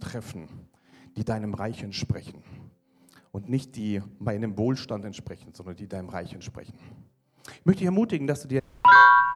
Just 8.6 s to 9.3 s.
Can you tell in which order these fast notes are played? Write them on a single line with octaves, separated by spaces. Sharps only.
B5 F6 G6 C#6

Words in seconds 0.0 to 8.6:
treffen, die deinem Reich entsprechen und nicht die meinem Wohlstand entsprechen, sondern die deinem Reich entsprechen. Ich möchte dich ermutigen, dass du dir